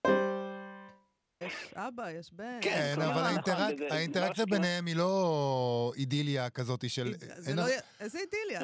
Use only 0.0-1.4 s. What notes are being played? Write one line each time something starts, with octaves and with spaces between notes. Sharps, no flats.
G3 C5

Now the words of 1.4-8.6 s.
יש אבא, יש בן. כן, אבל האינטראקציה ביניהם היא לא אידיליה כזאת של... לא... איזה אידיליה?